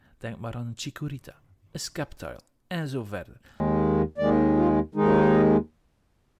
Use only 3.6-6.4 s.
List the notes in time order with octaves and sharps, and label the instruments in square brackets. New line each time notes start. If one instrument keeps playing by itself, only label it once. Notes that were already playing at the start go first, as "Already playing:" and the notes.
Already playing: [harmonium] D#2 D#3 G#3
D#2 D#3 G#3 D5
F4
D#2 D#3 G#3 D#4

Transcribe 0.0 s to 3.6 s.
Denk maar aan een Chikorita, een Sceptile en zo verder.